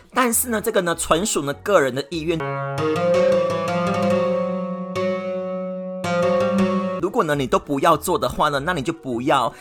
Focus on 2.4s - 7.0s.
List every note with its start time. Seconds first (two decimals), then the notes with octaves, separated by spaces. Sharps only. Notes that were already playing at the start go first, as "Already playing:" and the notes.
Already playing: C#3
2.78 D#3
2.96 F3
3.14 F#3
3.32 E3
3.50 E3
3.68 F3
3.87 G3
3.94 F#3
4.02 F3
4.10 F#3
4.96 F#3
6.04 F3
6.22 F#3
6.40 G3
6.58 F#3